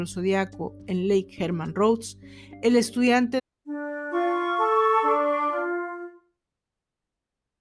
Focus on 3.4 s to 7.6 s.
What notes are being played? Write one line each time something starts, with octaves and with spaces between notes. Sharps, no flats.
D4
F4 C#6
A4
D4
F4